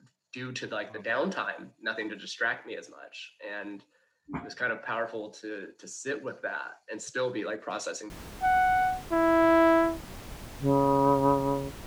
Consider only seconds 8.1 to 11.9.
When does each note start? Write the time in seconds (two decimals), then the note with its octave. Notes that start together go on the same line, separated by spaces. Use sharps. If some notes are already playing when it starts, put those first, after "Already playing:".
8.43 F#5
9.12 E4
10.60 C#3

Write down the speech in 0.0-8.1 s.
due to like the oh. downtime, nothing to distract me as much. And it was kind of powerful to to sit with that and still be like processing